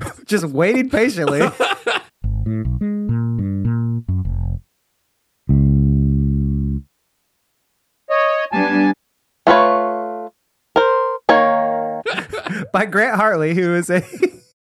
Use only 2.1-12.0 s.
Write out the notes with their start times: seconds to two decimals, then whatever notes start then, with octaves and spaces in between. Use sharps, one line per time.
2.24 G#1
2.46 A2
2.65 B1
2.81 G#3
3.09 A#2
3.39 G2
3.65 A#2
4.08 F#2
4.25 F1
5.49 C#2
8.10 C#5 D#5
8.52 G3 B3 D4 G#5 A5
9.47 A3 F4 B4 C#5
10.76 A#4 C5
11.29 D#3 A#3 C#5